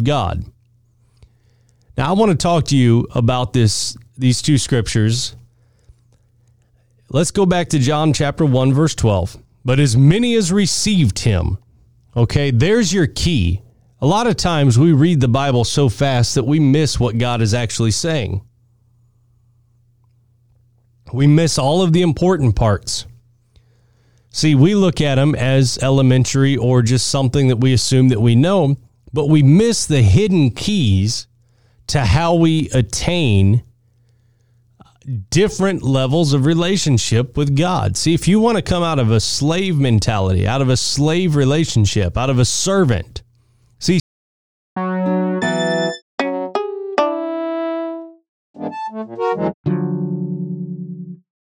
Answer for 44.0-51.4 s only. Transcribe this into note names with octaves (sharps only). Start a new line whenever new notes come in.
F#3
D4
E3 F#3 B3 A6
F#3 C#4
G4 G#4
D4 E4
G#2 E3 G#3 A#3 B3 D4
A5
A3
A#2
F#4 A#4
E2 D3 E3 F#3 G#3
D3 F3 F#3